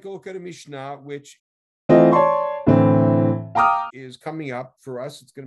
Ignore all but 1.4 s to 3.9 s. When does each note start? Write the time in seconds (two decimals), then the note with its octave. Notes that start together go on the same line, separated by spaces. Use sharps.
1.89 E3 A3 C4 F4 D#5
2.12 C#5 D5 A5 C6 C#6
2.67 A2 D3 E3 C4
3.55 F5 G5 A#5 D6 D#6 F6